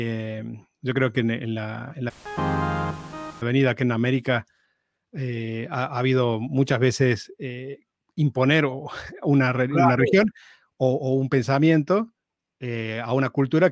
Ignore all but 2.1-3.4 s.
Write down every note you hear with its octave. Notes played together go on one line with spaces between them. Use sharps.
G#4
F2 D#3 G#3 C4 G4
F4
D#4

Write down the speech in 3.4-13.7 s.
avenida que en América eh, ha, habido muchas veces imponer una, una región o, un pensamiento eh, a una cultura